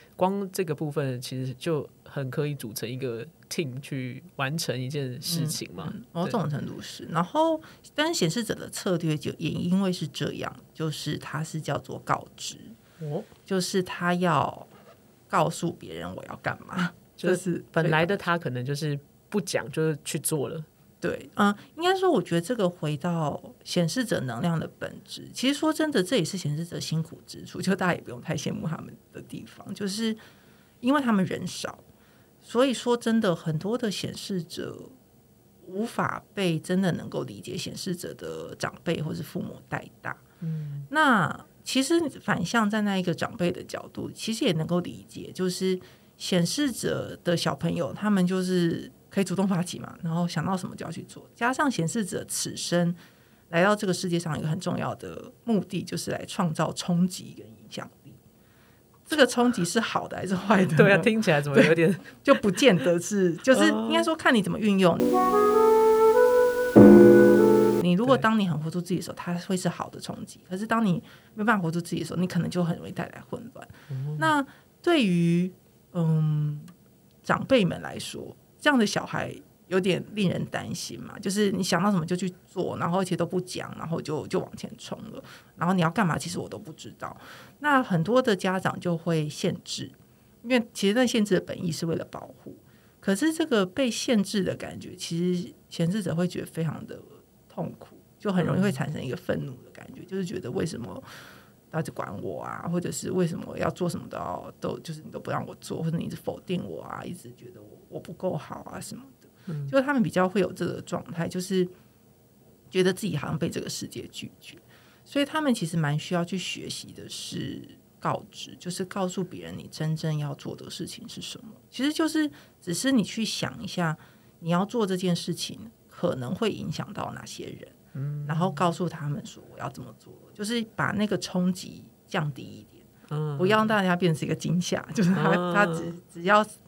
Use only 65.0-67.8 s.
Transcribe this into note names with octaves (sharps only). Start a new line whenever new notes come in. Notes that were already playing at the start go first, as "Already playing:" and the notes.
Already playing: F#3 B3 D4
F#4
G#4
A4
B4
B2 G#3 D4 F4 B4
A4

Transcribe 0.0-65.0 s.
光这个部分其实就很可以组成一个 team 去完成一件事情嘛。某、嗯、种程度是，然后但是显示者的策略就也因为是这样，就是他是叫做告知，哦，就是他要告诉别人我要干嘛，就是本来的他可能就是不讲，就是去做了。对，嗯，应该说，我觉得这个回到显示者能量的本质，其实说真的，这也是显示者辛苦之处，就大家也不用太羡慕他们的地方，就是因为他们人少，所以说真的很多的显示者无法被真的能够理解显示者的长辈或是父母带大。嗯，那其实反向站在一个长辈的角度，其实也能够理解，就是显示者的小朋友，他们就是。可以主动发起嘛，然后想到什么就要去做。加上显示者此生来到这个世界上，一个很重要的目的就是来创造冲击跟影响力。这个冲击是好的还是坏的？对啊，听起来怎么有点 就不见得是，就是应该说看你怎么运用。